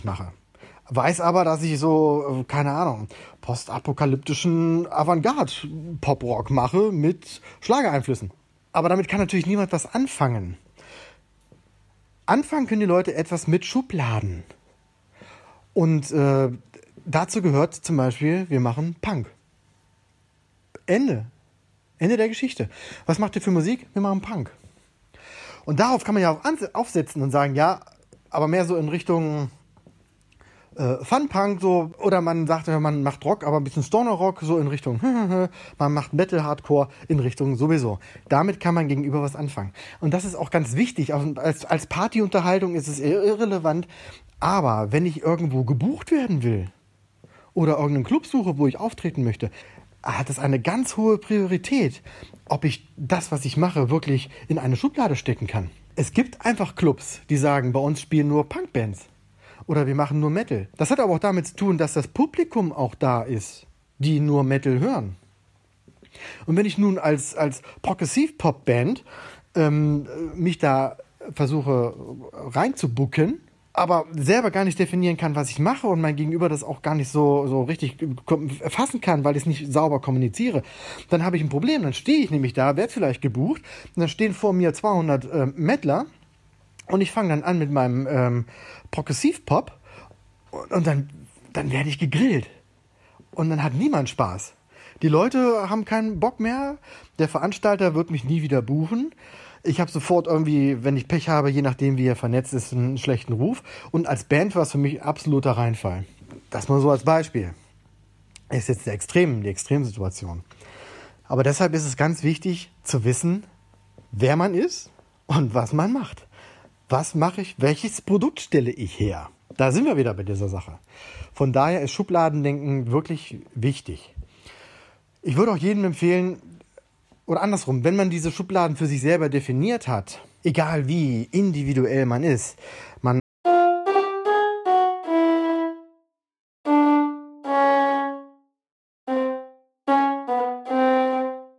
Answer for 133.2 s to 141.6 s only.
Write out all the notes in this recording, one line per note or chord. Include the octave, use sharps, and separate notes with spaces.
F4
G4
G#4
F#4
E4
D4
C#4
C4
C#4
B3
C4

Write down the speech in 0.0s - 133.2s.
mache weiß aber, dass ich so, äh, keine Ahnung, postapokalyptischen Avantgarde-Pop-Rock mache mit Schlagereinflüssen. Aber damit kann natürlich niemand was anfangen. Anfangen können die Leute etwas mit Schubladen. Und äh, dazu gehört zum Beispiel, wir machen Punk. Ende. Ende der Geschichte. Was macht ihr für Musik? Wir machen Punk. Und darauf kann man ja auch aufsetzen und sagen, ja, aber mehr so in Richtung äh, Fun-Punk so, oder man sagt, man macht Rock, aber ein bisschen Stoner-Rock, so in Richtung, man macht Metal-Hardcore in Richtung sowieso. Damit kann man gegenüber was anfangen. Und das ist auch ganz wichtig. Als, als Partyunterhaltung ist es irrelevant. Aber wenn ich irgendwo gebucht werden will oder irgendeinen Club suche, wo ich auftreten möchte, hat es eine ganz hohe Priorität, ob ich das, was ich mache, wirklich in eine Schublade stecken kann. Es gibt einfach Clubs, die sagen, bei uns spielen nur Punkbands oder wir machen nur Metal. Das hat aber auch damit zu tun, dass das Publikum auch da ist, die nur Metal hören. Und wenn ich nun als, als Progressiv-Pop-Band ähm, mich da versuche reinzubucken, aber selber gar nicht definieren kann, was ich mache und mein Gegenüber das auch gar nicht so, so richtig erfassen kann, weil ich es nicht sauber kommuniziere, dann habe ich ein Problem. Dann stehe ich nämlich da, werde vielleicht gebucht, und dann stehen vor mir 200 äh, Mettler und ich fange dann an mit meinem ähm, Progressivpop und, und dann, dann werde ich gegrillt. Und dann hat niemand Spaß. Die Leute haben keinen Bock mehr. Der Veranstalter wird mich nie wieder buchen. Ich habe sofort irgendwie, wenn ich Pech habe, je nachdem wie er vernetzt ist, einen schlechten Ruf. Und als Band war es für mich absoluter Reinfall. Das mal so als Beispiel. Ist jetzt der Extrem, die Extremsituation. Aber deshalb ist es ganz wichtig zu wissen, wer man ist und was man macht was mache ich, welches Produkt stelle ich her? Da sind wir wieder bei dieser Sache. Von daher ist Schubladendenken wirklich wichtig. Ich würde auch jedem empfehlen, oder andersrum, wenn man diese Schubladen für sich selber definiert hat, egal wie individuell man ist, man